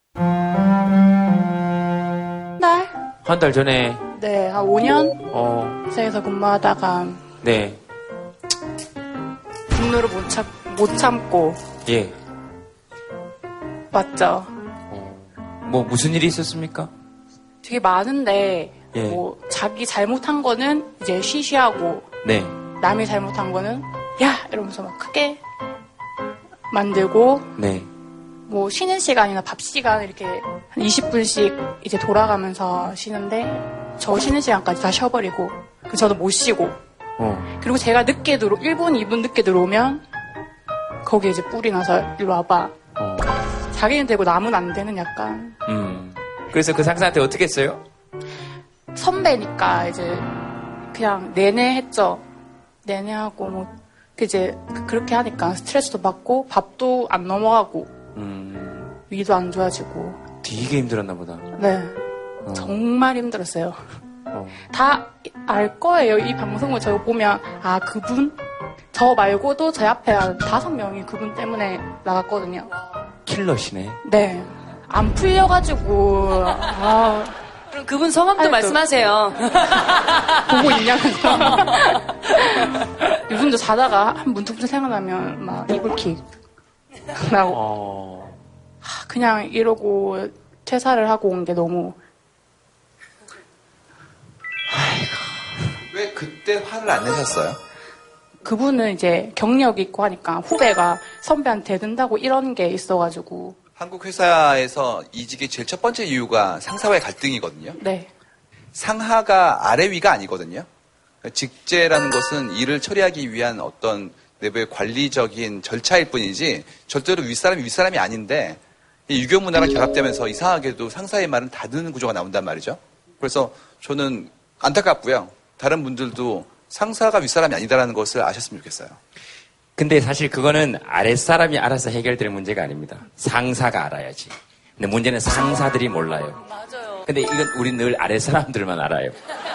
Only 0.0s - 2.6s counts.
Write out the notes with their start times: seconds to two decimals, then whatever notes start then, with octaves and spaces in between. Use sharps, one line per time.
0.17 F3
0.54 G3
0.91 G3
1.28 F3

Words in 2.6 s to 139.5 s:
달? 한달 전에, 네, 한 5년 어, 회사에서 근무하다가 네. 분노를 못, 참, 못 참고 예. 왔죠. 뭐, 무슨 일이 있었습니까? 되게 많은데 예. 뭐 자기 잘못한 거는 이제 쉬쉬하고 네. 남이 잘못한 거는 야 이러면서 막 크게 만들고 네. 뭐 쉬는 시간이나 밥 시간 이렇게 한 20분씩 이제 돌아가면서 쉬는데 저 쉬는 시간까지 다 쉬어버리고 그 저도 못 쉬고 어. 그리고 제가 늦게 들어 1분 2분 늦게 들어오면 거기에 이제 뿔이 나서 일로 와봐 어. 자기는 되고 남은 안 되는 약간 음. 그래서 그 상사한테 어떻게 했어요? 선배니까 이제 그냥 내내 했죠 내내 하고 뭐 이제 그렇게 하니까 스트레스도 받고 밥도 안 넘어가고 음. 위도 안 좋아지고 되게 힘들었나 보다. 네 어. 정말 힘들었어요. 어. 다알 거예요. 이 방송을 저거 보면 아 그분 저 말고도 제 앞에 한 다섯 명이 그분 때문에 나갔거든요. 킬러시네. 네. 안 풀려가지고 아 그럼 그분 성함도 아이고. 말씀하세요. 보고 있냐면서 요즘도 자다가 한 문득문득 생각나면 막 이불킥 나고 어. 하, 그냥 이러고 퇴사를 하고 온게 너무 왜 그때 화를 안 내셨어요? 그분은 이제 경력 있고 하니까 후배가 선배한테 된다고 이런 게 있어가지고 한국 회사에서 이직의 제일 첫 번째 이유가 상사와의 갈등이거든요. 네 상하가 아래 위가 아니거든요. 직제라는 것은 일을 처리하기 위한 어떤 내부의 관리적인 절차일 뿐이지 절대로 윗사람이 윗사람이 아닌데 이 유교 문화랑 결합되면서 이상하게도 상사의 말은 다 듣는 구조가 나온단 말이죠. 그래서 저는 안타깝고요. 다른 분들도 상사가 윗사람이 아니다라는 것을 아셨으면 좋겠어요. 근데 사실 그거는 아랫사람이 알아서 해결될 문제가 아닙니다. 상사가 알아야지. 근데 문제는 상사들이 몰라요. 맞아요. 근데 이건 우리 늘 아랫사람들만 알아요.